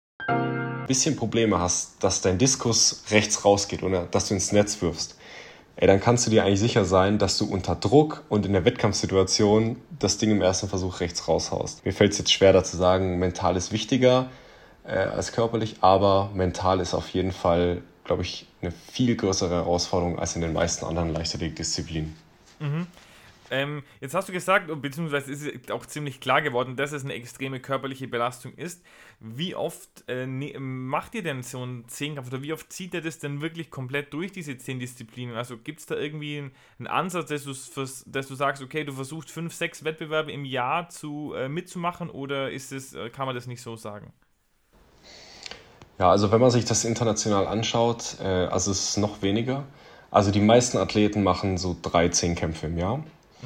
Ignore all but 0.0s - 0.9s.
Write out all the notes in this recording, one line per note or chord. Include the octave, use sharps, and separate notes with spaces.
G6
C3 E3 A#3 F5 F6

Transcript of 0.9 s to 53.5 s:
bisschen Probleme hast, dass dein Diskus rechts rausgeht oder dass du ins Netz wirfst, ey, dann kannst du dir eigentlich sicher sein, dass du unter Druck und in der Wettkampfsituation das Ding im ersten Versuch rechts raushaust. Mir fällt es jetzt schwer, da zu sagen, mental ist wichtiger äh, als körperlich, aber mental ist auf jeden Fall, glaube ich, eine viel größere Herausforderung als in den meisten anderen Leichtathletik-Disziplinen. Mhm. Ähm, jetzt hast du gesagt, beziehungsweise ist es auch ziemlich klar geworden, dass es eine extreme körperliche Belastung ist. Wie oft äh, ne, macht ihr denn so einen Zehnkampf oder wie oft zieht ihr das denn wirklich komplett durch, diese zehn Disziplinen? Also gibt es da irgendwie einen, einen Ansatz, dass, dass, du sagst, okay, du versuchst fünf, sechs Wettbewerbe im Jahr zu, äh, mitzumachen oder ist es, äh, kann man das nicht so sagen? Ja, also wenn man sich das international anschaut, äh, also es ist noch weniger. Also die meisten Athleten machen so drei Zehnkämpfe im Jahr.